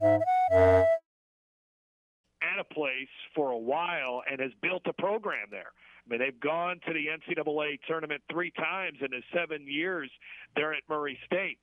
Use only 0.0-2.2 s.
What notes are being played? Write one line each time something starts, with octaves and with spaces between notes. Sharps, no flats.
G#2 E5
E5
F#5
F#2 E5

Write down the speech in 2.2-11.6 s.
at a place for a while and has built a program there. I mean, they've gone to the NCAA tournament three times in the seven years they're at Murray State.